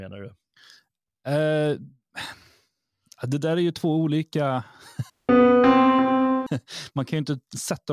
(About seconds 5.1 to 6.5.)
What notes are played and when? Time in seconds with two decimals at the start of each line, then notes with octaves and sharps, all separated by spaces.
5.29 B3
5.64 C4
5.99 C4